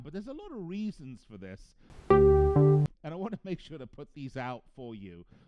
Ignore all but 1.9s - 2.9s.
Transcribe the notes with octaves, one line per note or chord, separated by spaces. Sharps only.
D2 G4
D3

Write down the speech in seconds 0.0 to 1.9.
But there's a lot of reasons for this,